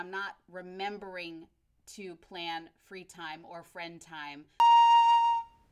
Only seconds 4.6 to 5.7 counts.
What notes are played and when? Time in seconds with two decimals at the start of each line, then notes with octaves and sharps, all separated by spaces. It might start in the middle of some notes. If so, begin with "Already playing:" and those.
Already playing: A#5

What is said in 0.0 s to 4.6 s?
I'm not remembering to plan free time or friend time.